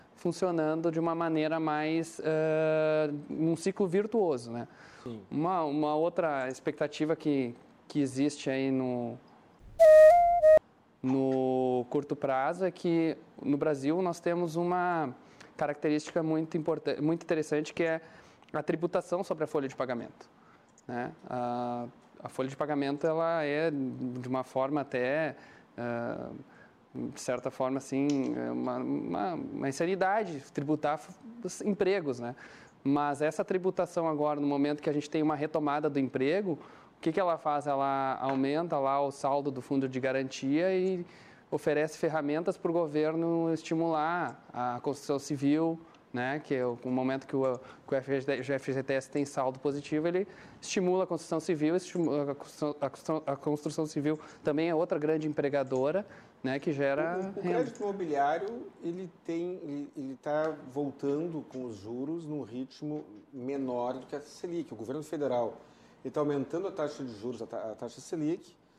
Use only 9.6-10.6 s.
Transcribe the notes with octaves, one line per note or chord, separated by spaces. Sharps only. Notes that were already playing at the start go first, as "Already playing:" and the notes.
E5
D#5
F5
D#5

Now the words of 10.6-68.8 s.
no curto prazo é que no Brasil nós temos uma característica muito importante, muito interessante que é a tributação sobre a folha de pagamento. Né? A, a folha de pagamento ela é de uma forma até uh, de certa forma, assim, é uma, uma, uma insanidade tributar os empregos, né? Mas essa tributação agora, no momento que a gente tem uma retomada do emprego, o que, que ela faz? Ela aumenta lá o saldo do fundo de garantia e oferece ferramentas para o governo estimular a construção civil, né, que é o, momento que o, que o FGTS tem saldo positivo, ele estimula a construção civil, estimula a, construção, a, construção, a construção civil também é outra grande empregadora, né, que gera o, o, o crédito imobiliário ele tem ele está voltando com os juros num ritmo menor do que a Selic. O governo federal está aumentando a taxa de juros, a, ta, a taxa Selic,